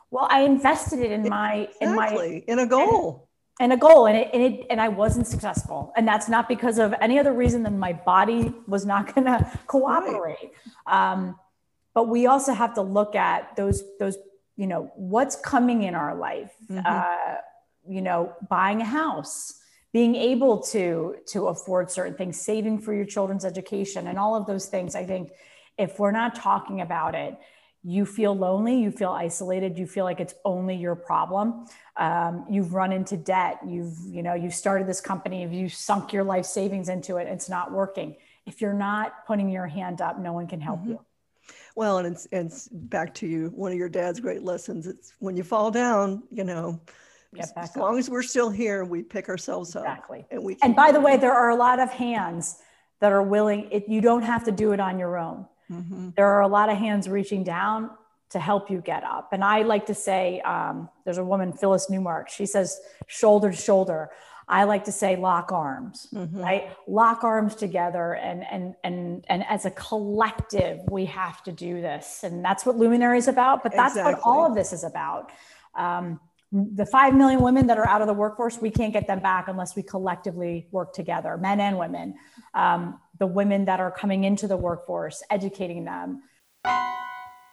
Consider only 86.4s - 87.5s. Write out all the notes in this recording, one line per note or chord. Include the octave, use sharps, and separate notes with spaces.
F#5 B5 C6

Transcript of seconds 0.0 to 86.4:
well i invested it in my exactly. in my in a goal and a goal and it, and it and I wasn't successful and that's not because of any other reason than my body was not going to cooperate right. um, but we also have to look at those those you know what's coming in our life mm-hmm. uh, you know buying a house being able to to afford certain things saving for your children's education and all of those things i think if we're not talking about it you feel lonely, you feel isolated, you feel like it's only your problem. Um, you've run into debt. You've, you know, you've started this company, You've sunk your life savings into it, it's not working. If you're not putting your hand up, no one can help mm-hmm. you. Well, and it's, and it's back to you. One of your dad's great lessons. It's when you fall down, you know, as, as long as we're still here, we pick ourselves up. Exactly. And we. And by the way, there are a lot of hands that are willing. It, you don't have to do it on your own Mm-hmm. There are a lot of hands reaching down to help you get up. And I like to say, um, there's a woman, Phyllis Newmark, she says shoulder to shoulder. I like to say lock arms, mm-hmm. right? Lock arms together and and and and as a collective, we have to do this. And that's what Luminary is about, but that's exactly. what all of this is about. Um, the 5 million women that are out of the workforce, we can't get them back unless we collectively work together, men and women. Um, the women that are coming into the workforce, educating them.